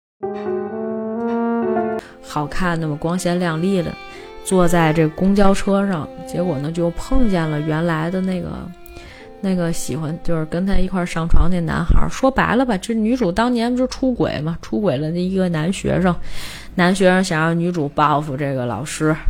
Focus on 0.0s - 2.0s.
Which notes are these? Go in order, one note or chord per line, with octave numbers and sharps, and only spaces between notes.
G#3 G4
F#4
A3
A#3
A3 F#4
F4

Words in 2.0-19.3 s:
好看，那么光鲜亮丽了。坐在这公交车上，结果呢，就碰见了原来的那个。那个喜欢就是跟他一块上床那男孩，说白了吧，这女主当年不是出轨嘛，出轨了那一个男学生，男学生想让女主报复这个老师，